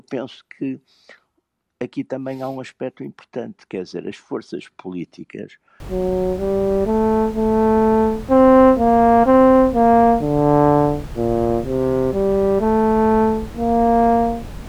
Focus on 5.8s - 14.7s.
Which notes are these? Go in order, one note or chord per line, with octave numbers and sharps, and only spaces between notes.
F#3
G3
A3
A3
C4
A#3
C4
A#3
D3
A#2
C3
G3
A3
A#3